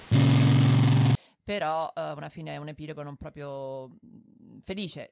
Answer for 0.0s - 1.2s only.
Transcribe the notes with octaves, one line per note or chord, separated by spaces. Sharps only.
A#2 C#3